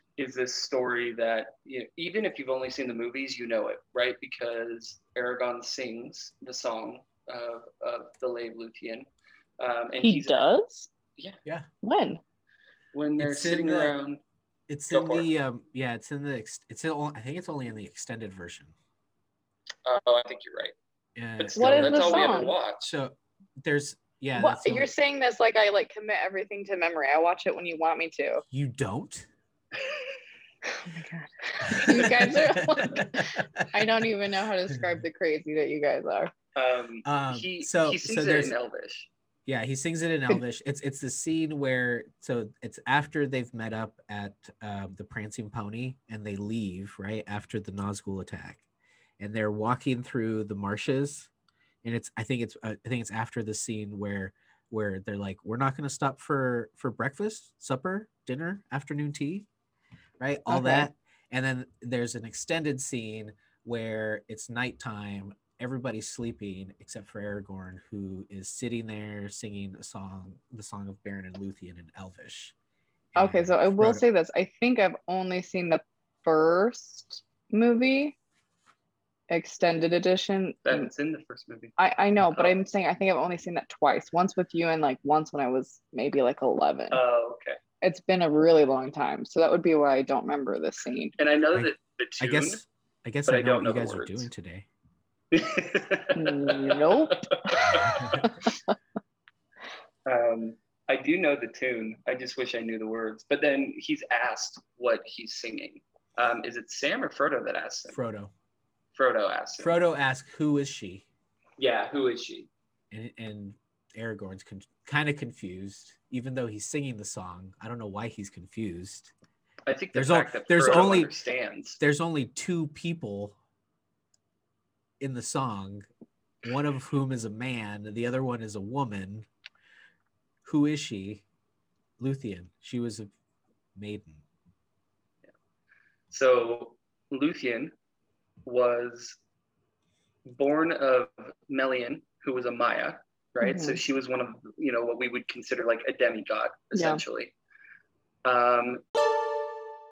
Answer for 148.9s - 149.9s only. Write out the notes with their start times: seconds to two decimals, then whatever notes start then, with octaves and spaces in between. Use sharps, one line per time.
148.95 A4 A#4 D5 A5